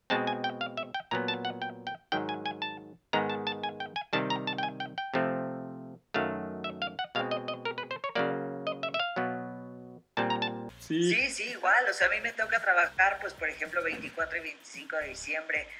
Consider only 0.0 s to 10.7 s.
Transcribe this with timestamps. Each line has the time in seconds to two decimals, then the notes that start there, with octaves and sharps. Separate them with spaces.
0.10 B2 G#3 C4 A5
0.27 G#5
0.44 G5
0.61 F5
0.77 E5
0.94 G5
1.11 A#2 F#3 B3 A#5
1.28 A5
1.45 F#5
1.62 G5
1.87 G5
2.12 G#2 D#3 F#3 G5
2.29 G#5
2.46 G#5
2.62 A5
3.13 G#2 D#3 G#3 B3 A#5
3.30 A5
3.47 A5
3.63 G#5
3.80 G5
3.96 G#5
4.13 C3 D#3 G3 A5
4.30 A#5
4.47 A5
4.58 G5
4.63 G#5
4.80 G5
4.98 G5
5.14 C3 F3 A3 C4
6.14 F#2 D#3 F#3 A3 F5
6.64 E5
6.82 F5
6.99 F#5
7.15 B2 G#3 C4 F5
7.31 D#5
7.48 D#5
7.65 A#4
7.78 B4
7.91 C5
8.04 C#5
8.15 C#3 F#3 A#3 D5
8.67 D#5
8.83 E5
8.94 E5
9.00 F5
9.16 B2 F#3 B3
10.17 A#2 G3 C4 A5
10.30 A#5
10.42 A5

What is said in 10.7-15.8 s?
Sí. Sí, sí, igual. O sea, a mí me toca trabajar, pues, por ejemplo, 24 y 25 de diciembre,